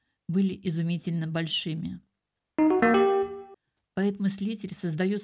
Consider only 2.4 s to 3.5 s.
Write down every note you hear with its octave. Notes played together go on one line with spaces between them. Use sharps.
D#4
F#4
A#3
G4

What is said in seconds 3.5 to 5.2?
Поэт-мыслитель создает